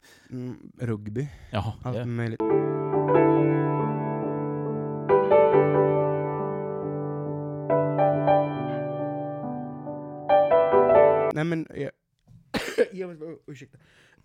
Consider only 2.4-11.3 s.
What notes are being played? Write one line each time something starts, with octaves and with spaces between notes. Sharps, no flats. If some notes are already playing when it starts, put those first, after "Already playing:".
Already playing: A3 E4 A4
D3 G4
D3 G4
B4
E4 A4
D3
A3
D3
A3
G3 G4 B4
A4 D5
D3 G4 B4
G4 B4
D4
G3
D3
D3
D3 B4 E5
D5 G5
D3
D5 G5
B2
D4
B3
D4
D4 D5 G5
B4 E5
B3 G4 B4
E5
A4 D5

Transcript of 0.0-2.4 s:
mm, rugby, Ja, allt det, möjligt.